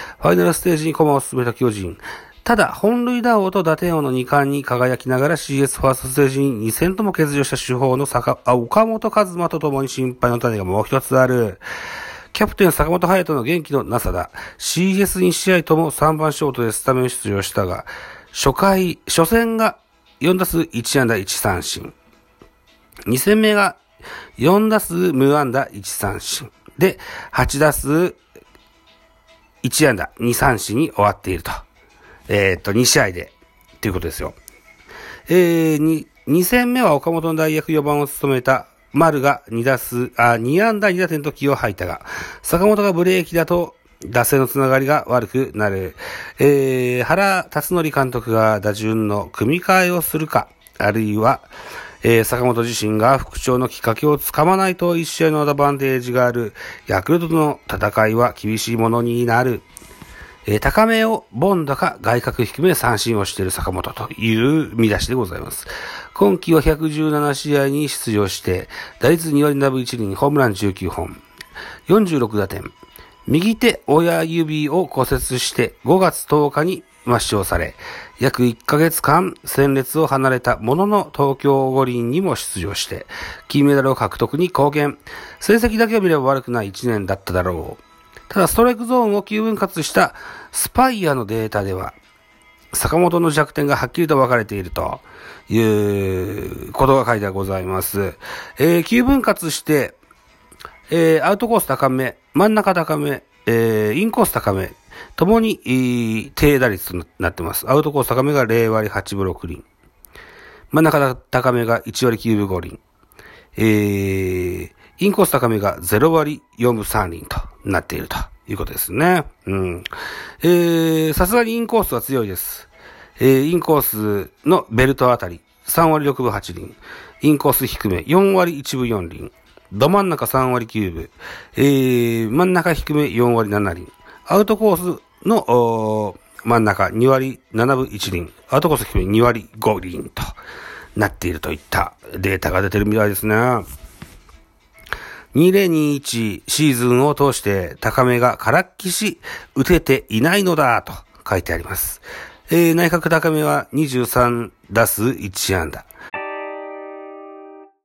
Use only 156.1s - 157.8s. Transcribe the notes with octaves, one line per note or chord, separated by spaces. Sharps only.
D#4 G4 D5 A5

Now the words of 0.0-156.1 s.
ファイナルステージに駒を進めた巨人。ただ、本塁打王と打点王の2冠に輝きながら CS ファーストステージに2戦とも欠場した主砲の坂あ岡本和真と共に心配の種がもう一つある。キャプテン坂本隼人の元気のなさだ。CS2 試合とも3番ショートでスタメン出場したが、初回、初戦が 4打数1安打1三振。2戦目が 4打数無安打1三振。で、8打数 1安打、2三振に終わっていると。えっ、と、2試合で、ということですよ。えー、2、2戦目は岡本の代役4番を務めた丸が2打数、あ、2安打2打点と気を吐いたが、坂本がブレーキだと、打線のつながりが悪くなる。えー、原辰則監督が打順の組み替えをするか、あるいは、えー、坂本自身が復調のきっかけをつかまないと一試合のアドバンテージがあるヤクルトとの戦いは厳しいものになる。えー、高めをボンダか外角低め三振をしている坂本という見出しでございます。今季は117試合に出場して、打率2割7分1厘、ホームラン19本、46打点、右手親指を骨折して5月10日に抹消され、約1ヶ月間戦列を離れたものの東京五輪にも出場して、金メダルを獲得に貢献。成績だけを見れば悪くない1年だっただろう。ただストライクゾーンを9分割した スパイアのデータでは、坂本の弱点がはっきりと分かれているということが書いてございます。えー、9分割して、えー、アウトコース高め、真ん中高め、えー、インコース高め、ともに、低打率となってます。アウトコース高めが0割8分6厘。真ん中高めが1割9分5厘。えー、インコース高めが0割4分3厘となっていると いうことですね。うん。えー、さすがにインコースは強いです。えー、インコースのベルトあたり、3割6分8厘。インコース低め、4割1分4厘。ど真ん中3割9分。えー、真ん中低め4割7厘。アウトコースの真ん中2割7分1厘。アウトコース低め2割5厘と なっているといったデータが出てるみたいですね。2021シーズンを通して高めがからっきし 打てていないのだと書いてあります。えー、内角高めは23打数1安打。